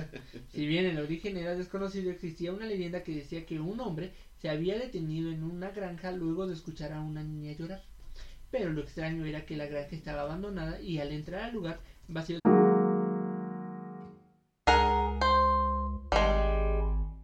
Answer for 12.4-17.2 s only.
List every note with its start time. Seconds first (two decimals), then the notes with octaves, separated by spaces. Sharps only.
12.45 D#3 F#3 G#3 A#3
14.67 C#2 G#4 A#4 F#5
15.21 C5
16.12 G#1 G3 G#3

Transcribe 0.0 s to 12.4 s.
Si bien el origen era desconocido, existía una leyenda que decía que un hombre se había detenido en una granja luego de escuchar a una niña llorar. Pero lo extraño era que la granja estaba abandonada y al entrar al lugar, Vacío